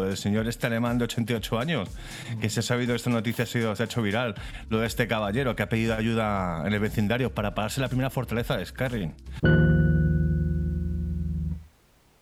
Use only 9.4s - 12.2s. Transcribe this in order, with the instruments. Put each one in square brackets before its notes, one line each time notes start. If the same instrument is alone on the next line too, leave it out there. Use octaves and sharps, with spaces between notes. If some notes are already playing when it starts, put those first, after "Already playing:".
[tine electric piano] A1 D#2 D#3 F3 F#6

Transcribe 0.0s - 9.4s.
del señor este alemán de 88 años, que se ha sabido esta noticia, ha sido, se ha hecho viral, lo de este caballero que ha pedido ayuda en el vecindario para pararse la primera fortaleza de Skyrim,